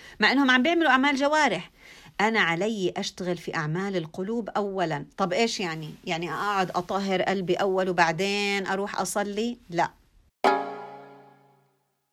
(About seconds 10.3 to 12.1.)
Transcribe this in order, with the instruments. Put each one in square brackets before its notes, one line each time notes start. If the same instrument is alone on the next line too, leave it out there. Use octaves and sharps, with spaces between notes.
[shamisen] C#3 G3 C#4